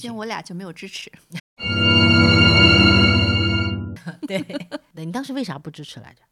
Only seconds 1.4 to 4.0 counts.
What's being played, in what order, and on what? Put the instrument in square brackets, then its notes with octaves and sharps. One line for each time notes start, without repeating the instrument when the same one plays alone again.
[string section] E2 G2 A#2 E4 F6 C#7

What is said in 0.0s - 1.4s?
首先，我俩就没有支持。